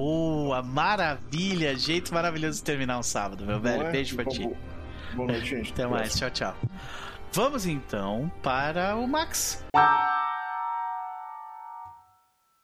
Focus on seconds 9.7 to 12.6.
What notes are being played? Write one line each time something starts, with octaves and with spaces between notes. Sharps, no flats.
F#5 A5 A#5 D6 E6 G6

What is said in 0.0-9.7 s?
Boa, maravilha! Jeito maravilhoso de terminar um sábado, meu velho. É? Beijo pra ti. Boa noite, gente. Até mais, tchau, tchau. Vamos então para o Max.